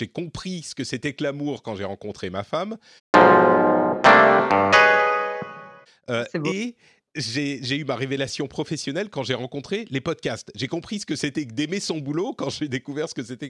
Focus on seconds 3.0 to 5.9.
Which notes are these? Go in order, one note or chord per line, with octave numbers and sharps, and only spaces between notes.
B1 G#2 F3
C3 G3 A3 A#3 D4
G2
G#4 B4 C#5 D#5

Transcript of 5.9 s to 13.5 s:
Euh, et j'ai eu ma révélation professionnelle quand j'ai rencontré les podcasts. J'ai compris ce que c'était que d'aimer son boulot quand j'ai découvert ce que c'était